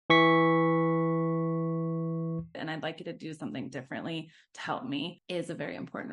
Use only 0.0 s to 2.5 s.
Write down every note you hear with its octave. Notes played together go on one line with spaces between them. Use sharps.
E3 C#6 B6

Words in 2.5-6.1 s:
And I'd like you to do something differently to help me is a very important